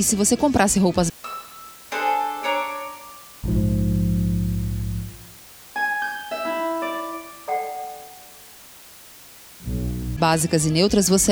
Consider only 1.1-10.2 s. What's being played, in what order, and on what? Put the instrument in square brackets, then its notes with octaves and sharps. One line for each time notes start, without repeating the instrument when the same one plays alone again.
[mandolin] E6
D4 G#4 A4 C5
D4 C#5 A#5 D6
[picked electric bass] A#1 G#2 F3
[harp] G#5
G6
E5
E4
D5
[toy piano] A4 D5 F#5 G5
[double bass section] B1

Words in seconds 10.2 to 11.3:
básicas e neutras, você